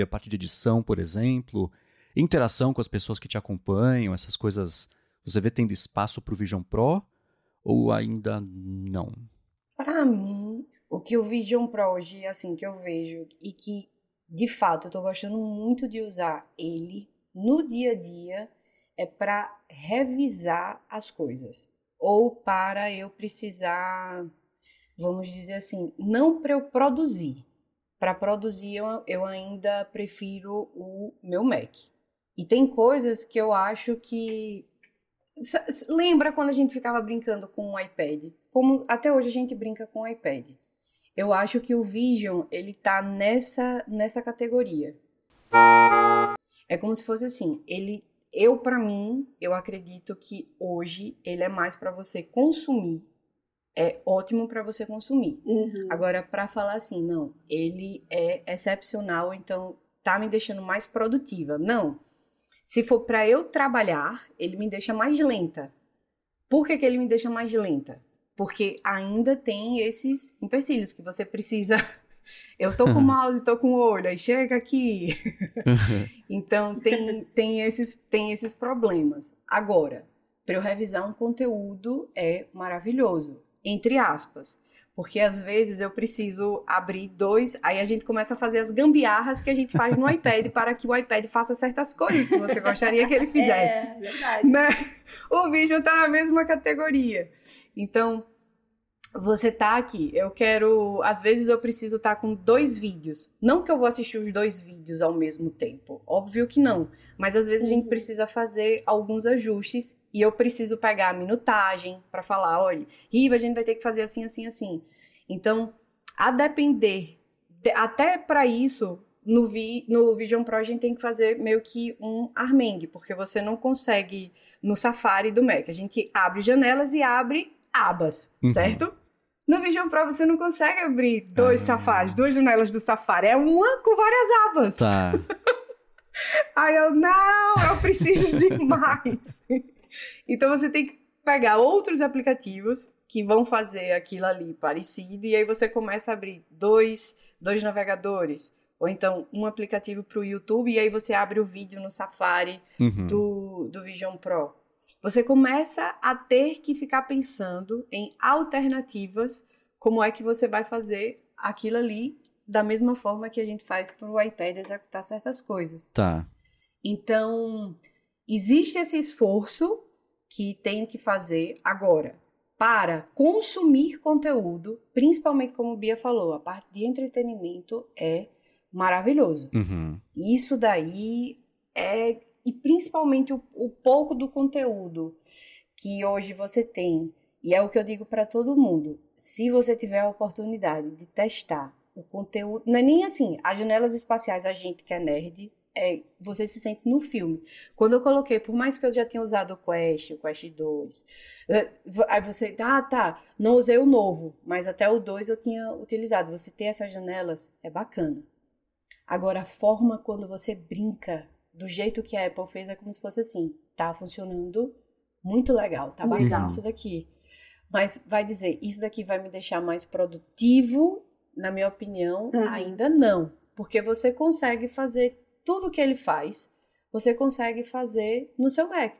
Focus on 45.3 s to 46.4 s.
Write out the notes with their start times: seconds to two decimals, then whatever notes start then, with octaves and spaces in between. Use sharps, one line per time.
45.53 A#2 A#4
45.90 A#2 G#4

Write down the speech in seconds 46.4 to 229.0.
É como se fosse assim, ele eu para mim, eu acredito que hoje ele é mais para você consumir é ótimo para você consumir. Uhum. Agora, para falar assim, não, ele é excepcional, então tá me deixando mais produtiva. Não. Se for para eu trabalhar, ele me deixa mais lenta. Por que, que ele me deixa mais lenta? Porque ainda tem esses empecilhos que você precisa. Eu tô com o mouse, tô com o olho, aí chega aqui. então tem, tem, esses, tem esses problemas. Agora, para eu revisar um conteúdo é maravilhoso entre aspas. Porque às vezes eu preciso abrir dois, aí a gente começa a fazer as gambiarras que a gente faz no iPad para que o iPad faça certas coisas que você gostaria que ele fizesse. É, verdade. Né? O vídeo está na mesma categoria. Então, você tá aqui, eu quero. Às vezes eu preciso estar tá com dois vídeos. Não que eu vou assistir os dois vídeos ao mesmo tempo. Óbvio que não. Mas às vezes a gente uhum. precisa fazer alguns ajustes e eu preciso pegar a minutagem para falar: olha, Riva, a gente vai ter que fazer assim, assim, assim. Então, a depender, de, até para isso, no, vi, no Vision Pro a gente tem que fazer meio que um armengue, porque você não consegue no Safari do Mac. A gente abre janelas e abre abas, uhum. certo? No Vision Pro você não consegue abrir dois ah. safaris, duas janelas do Safari. É uma com várias abas. Tá. Aí eu, não, eu preciso de mais. então você tem que pegar outros aplicativos que vão fazer aquilo ali parecido e aí você começa a abrir dois, dois navegadores ou então um aplicativo para o YouTube e aí você abre o vídeo no Safari uhum. do, do Vision Pro. Você começa a ter que ficar pensando em alternativas, como é que você vai fazer aquilo ali da mesma forma que a gente faz para o iPad executar certas coisas. Tá. Então, existe esse esforço que tem que fazer agora para consumir conteúdo, principalmente como o Bia falou, a parte de entretenimento é maravilhoso. Uhum. Isso daí é e principalmente o, o pouco do conteúdo que hoje você tem. E é o que eu digo para todo mundo. Se você tiver a oportunidade de testar o conteúdo, não é nem assim, as janelas espaciais, a gente que é nerd, é, você se sente no filme. Quando eu coloquei, por mais que eu já tenha usado o Quest, o Quest 2, é, aí você, ah, tá, não usei o novo, mas até o 2 eu tinha utilizado. Você ter essas janelas é bacana. Agora, a forma quando você brinca do jeito que a Apple fez, é como se fosse assim: tá funcionando muito legal, tá bacana Legal. isso daqui. Mas vai dizer, isso daqui vai me deixar mais produtivo? Na minha opinião, Uhum. ainda não. Porque você consegue fazer tudo o que ele faz, você consegue fazer no seu Mac.